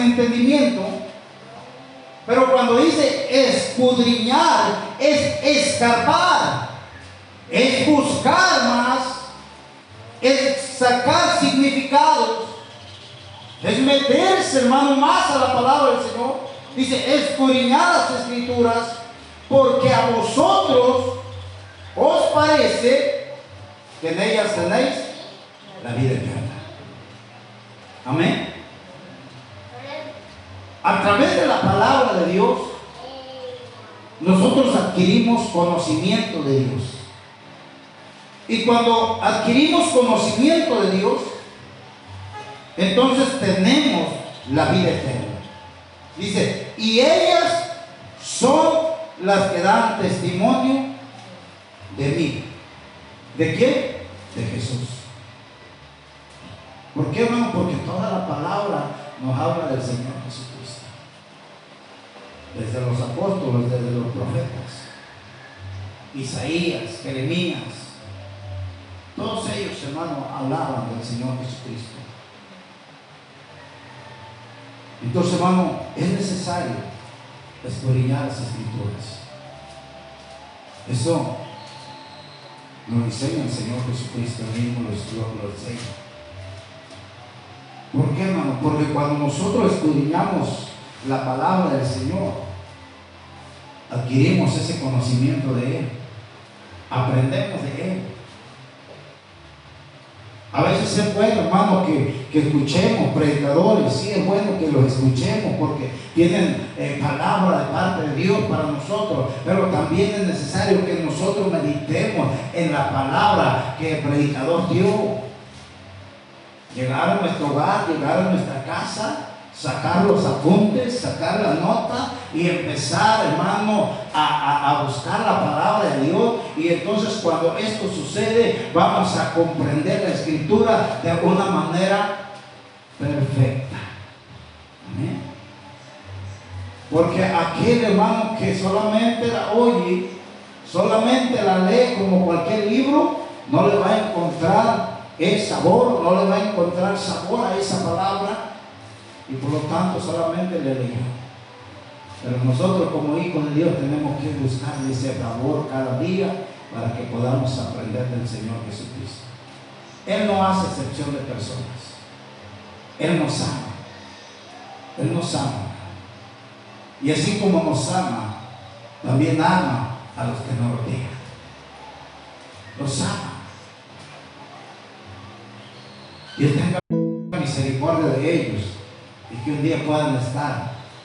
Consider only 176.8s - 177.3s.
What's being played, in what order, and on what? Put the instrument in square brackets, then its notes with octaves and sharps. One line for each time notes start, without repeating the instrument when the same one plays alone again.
[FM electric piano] E3 A3 E4 B4